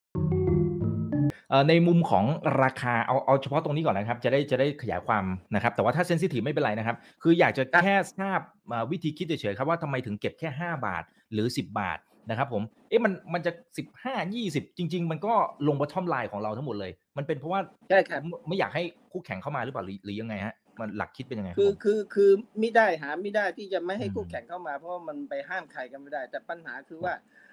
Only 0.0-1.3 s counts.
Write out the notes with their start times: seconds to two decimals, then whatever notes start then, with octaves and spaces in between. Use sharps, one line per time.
0.15 F#2 D#3 F#3
0.32 F#4
0.47 D#2 D#3 G3 F4
0.81 G#2 E3 A3
1.12 C#3 D4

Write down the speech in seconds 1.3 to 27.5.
เอ่อในมุมของ ราคาเอาเอาเฉพาะตรงนี้ก่อนนะครับ จะได้จะได้ขยายความนะครับ แต่ว่าถ้า sensitive ไม่เป็นไรนะครับ คืออยากจะแค่ทราบ วิธีคิดเฉยๆครับว่าทำไมถึงเก็บแค่ 5 บาท หรือ 10 บาท นะครับผมเอ๊ะมันมันจะ 15 20 จริง ๆ มันก็ ลงบอททอมไลน์ของเราทั้งหมดเลย มันเป็นเพราะว่าใช่ครับไม่อยากให้คู่แข่งเข้ามาหรือเปล่าหรือยังไงฮะมันหลักคิดเป็นยังไงคือคือคือไม่ได้หาไม่ได้ที่จะไม่ให้คู่แข่งเข้ามา เพราะว่ามันไปห้ามใครกันไม่ได้ แต่ปัญหาคือว่า